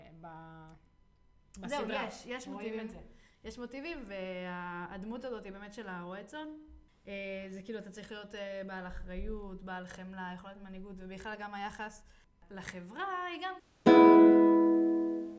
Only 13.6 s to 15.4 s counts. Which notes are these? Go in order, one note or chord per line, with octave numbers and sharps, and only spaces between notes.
G#3 B3 E4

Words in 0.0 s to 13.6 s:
ב- בסדרה. זהו, יש, יש מוטיבים. זה. יש מוטיבים, והדמות הזאת היא באמת של הרועה צאן. אה, זה כאילו, אתה צריך להיות אה, בעל אחריות, בעל חמלה, יכולת מנהיגות, ובכלל גם היחס לחברה היא גם